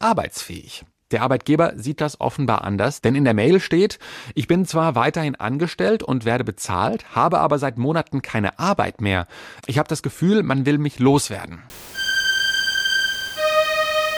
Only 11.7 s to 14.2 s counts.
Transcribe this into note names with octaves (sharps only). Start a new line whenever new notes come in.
G6
D#5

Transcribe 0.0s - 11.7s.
arbeitsfähig. Der Arbeitgeber sieht das offenbar anders, denn in der Mail steht, ich bin zwar weiterhin angestellt und werde bezahlt, habe aber seit Monaten keine Arbeit mehr. Ich habe das Gefühl, man will mich loswerden.